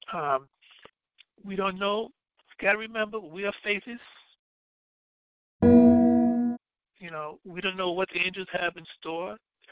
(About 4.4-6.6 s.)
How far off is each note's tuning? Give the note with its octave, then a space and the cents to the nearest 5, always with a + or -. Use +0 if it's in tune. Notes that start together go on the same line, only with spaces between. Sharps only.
B3 -45 E4 +0